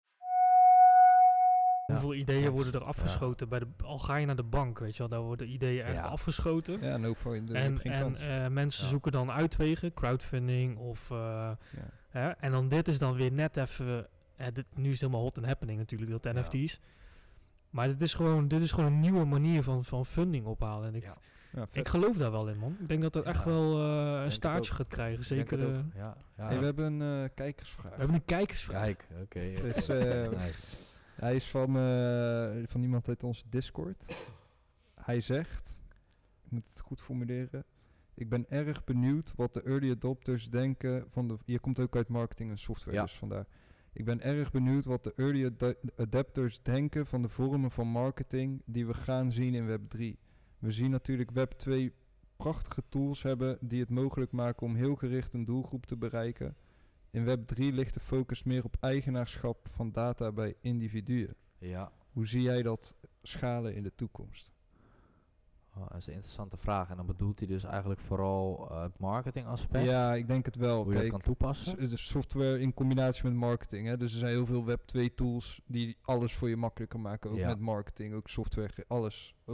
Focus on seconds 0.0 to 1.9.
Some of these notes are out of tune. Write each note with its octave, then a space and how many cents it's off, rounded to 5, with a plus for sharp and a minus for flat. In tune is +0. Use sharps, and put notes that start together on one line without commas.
F#5 -15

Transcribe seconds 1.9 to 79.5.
hoeveel ideeën worden er afgeschoten? Bij de, al ga je naar de bank, weet je wel, daar worden ideeën echt Ja. afgeschoten. Ja, no. Er en heb geen en kans. eh, mensen Ja. zoeken dan uitwegen, crowdfunding of... eh, hè, en dan dit is dan weer net even... dit, nu is het helemaal hot and happening natuurlijk, dat Ja. NFT's. Maar dit is gewoon, dit is gewoon een nieuwe manier van, van funding ophalen. En ik, Ja. Ja, ik geloof daar wel in, man. Ik denk dat dat Ja, echt wel eh, een het staartje gaat krijgen. Zeker. het eh. Ja, ja. Hey, we hebben een eh, kijkersvraag. we hebben een kijkersvraag. Kijk, oké. Dus, eh, nice. Hij is van, eh, van iemand uit onze Discord. Hij zegt, ik moet het goed formuleren. Ik ben erg benieuwd wat de early adopters denken van de... Je komt ook uit marketing en software, Ja. dus vandaar. Ik ben erg benieuwd wat de early ad- adapters denken van de vormen van marketing die we gaan zien in Web 3. We zien natuurlijk Web 2 prachtige tools hebben die het mogelijk maken om heel gericht een doelgroep te bereiken. In Web 3 ligt de focus meer op eigenaarschap van data bij individuen. Ja. Hoe zie jij dat schalen in de toekomst? Oh, dat is een interessante vraag. En dan bedoelt hij dus eigenlijk vooral eh, het marketingaspect. Ja, ik denk het wel. Hoe je dat kan toepassen. de software in combinatie met marketing. Hè? Dus er zijn heel veel Web2 tools die alles voor je makkelijker maken. Ook Ja. met marketing, ook software, alles Ja.